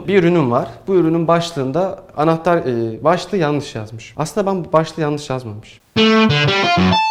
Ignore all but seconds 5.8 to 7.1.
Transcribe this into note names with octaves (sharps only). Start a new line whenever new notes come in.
A3
D3
G3
F4
F#2
A5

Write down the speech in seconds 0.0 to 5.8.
Bir ürünüm var. Bu ürünün başlığında anahtar e, başlığı yanlış yazmış. Aslında ben başlığı yanlış yazmamış.